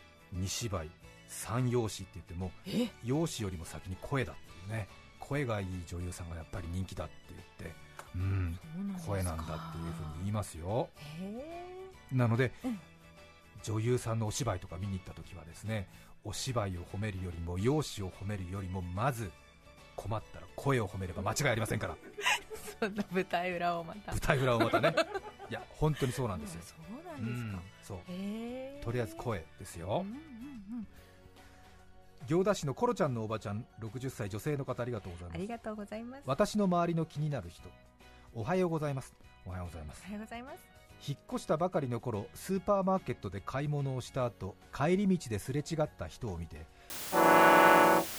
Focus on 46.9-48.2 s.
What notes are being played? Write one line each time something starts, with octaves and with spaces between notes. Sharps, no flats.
A#1 E3 F#3 D4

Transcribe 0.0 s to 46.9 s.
2芝居 3容姿って言っても 容姿よりも先に声だっていうね声がいい女優さんがやっぱり人気だって言って、うん、声なんだっていうふうに言いますよ。なので、うん、女優さんのお芝居とか見に行った時はですねお芝居を褒めるよりも容姿を褒めるよりもまず困ったら声を褒めれば 間違いありませんから。そんな舞台裏をまた。舞台裏をまたね。いや本当にそうなんですよ、そうなんですか、うん、そう。とりあえず声ですよ、うんうんうん 行田市のコロちゃんのおばちゃん60歳女性の方ありがとうございます。ありがとうございます。私の周りの気になる人おはようございます。おはようございます。おはようございます。引っ越したばかりの頃スーパーマーケットで買い物をした後帰り道ですれ違った人を見て